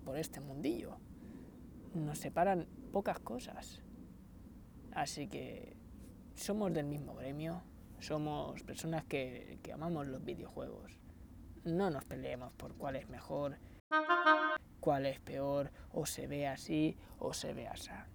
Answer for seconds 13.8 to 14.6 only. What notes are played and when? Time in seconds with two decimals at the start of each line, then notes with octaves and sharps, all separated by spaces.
13.92 D#4
14.09 F4
14.26 D#4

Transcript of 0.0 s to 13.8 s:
este mundillo. Nos separan pocas cosas. Así que somos del mismo gremio, somos personas que, que amamos los videojuegos. No nos peleemos por cuál es mejor,